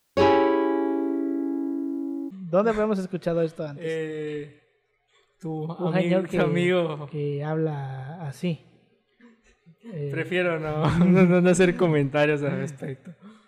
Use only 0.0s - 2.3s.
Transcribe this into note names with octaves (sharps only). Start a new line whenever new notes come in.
C#4 E4 G4 G#4 C#5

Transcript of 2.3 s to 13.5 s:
¿Dónde habíamos escuchado esto antes? eh, tu Un amigo, señor que, amigo. que habla así. Eh, Prefiero no, no, no hacer comentarios al respecto.